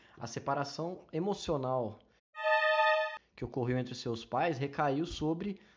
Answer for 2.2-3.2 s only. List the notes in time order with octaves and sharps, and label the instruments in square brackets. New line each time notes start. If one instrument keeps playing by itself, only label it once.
[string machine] D#5 A5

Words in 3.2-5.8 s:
que ocorreu entre seus pais recaiu sobre